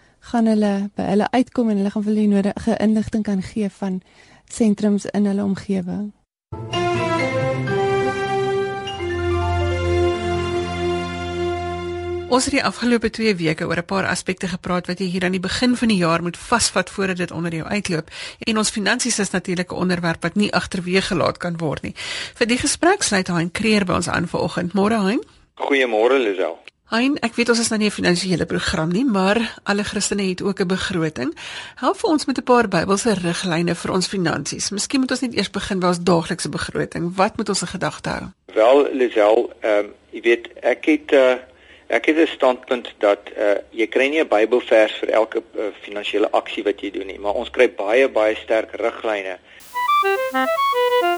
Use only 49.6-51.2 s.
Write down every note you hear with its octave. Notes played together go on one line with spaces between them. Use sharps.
B5
D6
G4
C5
C4
E5
C#6
B4
B4
F4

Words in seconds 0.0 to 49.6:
gaan hulle by hulle uitkom en hulle gaan vir hulle nodige inligting kan gee van sentrums in hulle omgewing. Ons het die afgelope 2 weke oor 'n paar aspekte gepraat wat jy hier aan die begin van die jaar moet vasvat voordat dit onder jou uitloop. En ons finansies is natuurlik 'n onderwerp wat nie agterweeg gelaat kan word nie. Vir die gesprek sluit Hein Kreer by ons aan vanoggend. Môre Hein. Goeiemôre Lisel. Hein, ek weet ons is nou nie 'n finansiële program nie, maar alle Christene het ook 'n begroting. Help vir ons met 'n paar Bybelse riglyne vir ons finansies. Miskien moet ons net eers begin by ons daaglikse begroting. Wat moet ons in gedagte hou? Wel Lisel, ehm um, jy weet ek het uh Ek het 'n standpunt dat uh jy kry nie 'n Bybelvers vir elke uh, finansiële aksie wat jy doen nie, maar ons kry baie baie sterk riglyne